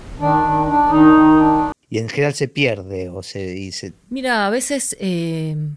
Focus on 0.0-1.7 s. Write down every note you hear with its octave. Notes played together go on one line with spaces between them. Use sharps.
D#3 D4
D#3
D4
D#3 D#4
D#3
D4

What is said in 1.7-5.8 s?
Y en general se pierde o se, y se Mira, a veces eh,